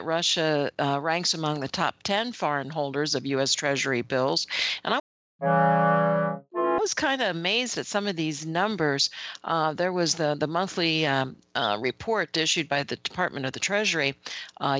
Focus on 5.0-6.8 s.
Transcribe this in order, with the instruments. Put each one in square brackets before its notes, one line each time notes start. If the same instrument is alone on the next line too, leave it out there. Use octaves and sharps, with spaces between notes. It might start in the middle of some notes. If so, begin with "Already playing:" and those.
[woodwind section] C#3 E3 G3
E3 A3 C#4 F4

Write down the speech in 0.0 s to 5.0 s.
Russia uh, ranks among the top 10 foreign holders of U.S. Treasury bills. And I